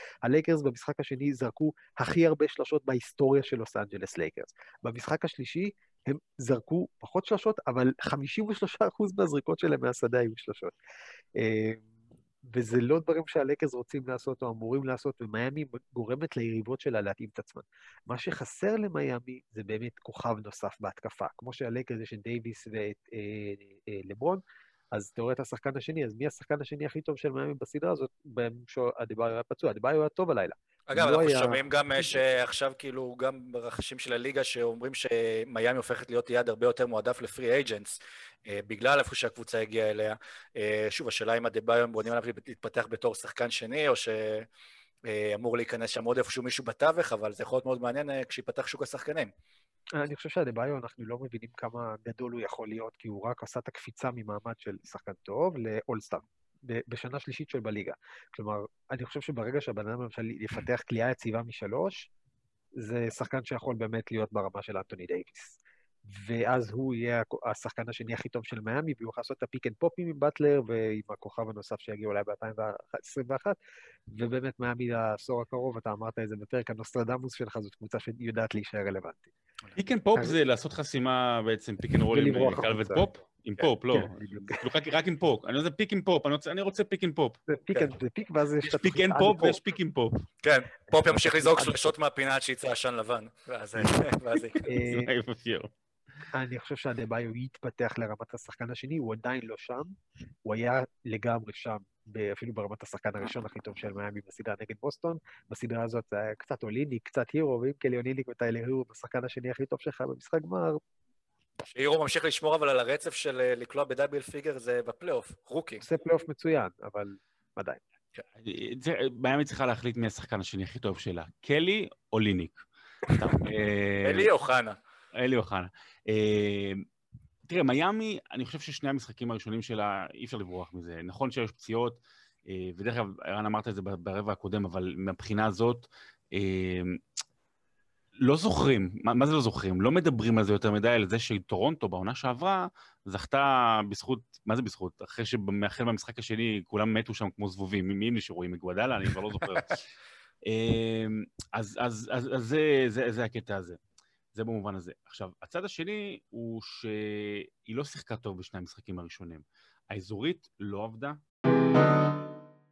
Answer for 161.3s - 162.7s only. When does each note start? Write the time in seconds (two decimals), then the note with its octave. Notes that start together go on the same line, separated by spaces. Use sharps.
161.44 C3 E3 G#3
161.74 D3 F#3 B3 D#4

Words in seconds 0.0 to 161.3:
הלייקרס במשחק השני זרקו הכי הרבה שלשות בהיסטוריה של לוס אנג'לס לייקרס. במשחק השלישי הם זרקו פחות שלשות, אבל 53% מהזריקות שלהם מהשדה היו שלשות. אה, וזה לא דברים שהלייקרס רוצים לעשות או אמורים לעשות, ומיאמי גורמת ליריבות שלה להתאים את עצמן. מה שחסר למיאמי זה באמת כוכב נוסף בהתקפה. כמו שהלייקרס יש את דייוויס ואת אה, אה, לברון, אז תיאוריית השחקן השני, אז מי השחקן השני הכי טוב של מיאמי בסדרה הזאת? כשאדיבאיו היה פצוע, אדיבאיו היה טוב הלילה. אגב, לא אנחנו היה- שומעים גם אה, שעכשיו, כאילו, גם ברחשים של הליגה, שאומרים שמיאמי הופכת להיות יעד הרבה יותר מועדף ל free agents, בגלל איפה שהקבוצה הגיעה אליה. אה, שוב, השאלה אם אדבאיו הם בונים עליו להתפתח בתור שחקן שני, או שאמור להיכנס שם עוד איפשהו מישהו בתווך, אבל זה יכול להיות מאוד מעניין אה, כשיפתח שוק השחקנים. אני חושב שאדבאיו, אנחנו לא מבינים כמה גדול הוא יכול להיות, כי הוא רק עשה את הקפיצה ממעמד של שחקן טוב לאולסטאר, בשנה שלישית של בליגה. כלומר, אני חושב שברגע שהבן אדם למשל יפתח כליאה יציבה משלוש, זה שחקן שיכול באמת להיות ברמה של אנטוני דייוויס. ואז הוא יהיה השחקן השני הכי טוב של מיאמי, והוא יכול לעשות את ה pick and popים עם באטלר ועם הכוכב הנוסף שיגיע אולי ב-2021, ובאמת מיאמי לעשור הקרוב, אתה אמרת את זה בפרק הנוסטרדמוס שלך, זאת קבוצה שיודעת להישאר רלוונטית. pick and pop זה לעשות חסימה בעצם pick and roll עם החוצה. פופ? עם פופ, לא. כן, רק- עם פופ. אני רוצה pick עם פופ, אני רוצה- pick עם פופ. זה pick and- זה pick, ואז יש pick and pop ויש pick עם פופ. כן, פופ ימשיך לזרוק שלשות מהפינה עד שיצא עשן לבן. ואז זה יקרה. אה, מפתיע. אני חושב שאדבאיו יתפתח לרמת השחקן השני, הוא עדיין לא שם, הוא היה לגמרי שם, ב- אפילו ברמת השחקן הראשון הכי טוב של מיאמי בסדרה נגד בוסטון. בסדרה הזאת זה היה קצת אוליניק, קצת הירו, ואם קלי אוליניק וטיילר הירו בשחקן השני הכי טוב שלך במשחק גמר, הירו ממשיך לשמור אבל על הרצף של אה, לקלוע ב double figure זה בפלייאוף, rookie. עושה פלייאוף מצוין, אבל עדיין. זה- מיאמי צריכה להחליט מי השחקן השני הכי טוב שלה, קלי אוליניק. סתם, אה, אלי אוחנה. אלי אוחנה. אה, תראה, מיאמי, אני חושב ששני המשחקים הראשונים שלה, אי אפשר לברוח מזה. נכון שיש פציעות, אה, ודרך אגב, ערן אמרת את זה ברבע הקודם, אבל מהבחינה הזאת, אה, לא זוכרים, מה, מה זה לא זוכרים? לא מדברים על זה יותר מדי, על זה שטורונטו בעונה שעברה זכתה בזכות, מה זה בזכות? אחרי שהחל מהמשחק השני כולם מתו שם כמו זבובים, מי מי נשארו? עם מגוודלה? אני כבר לא זוכר. אה, אז, אז, אז, אז זה, זה, זה הקטע הזה. זה במובן הזה. עכשיו, הצד השני הוא שהיא לא שיחקה טוב בשני המשחקים הראשונים. האזורית לא עבדה,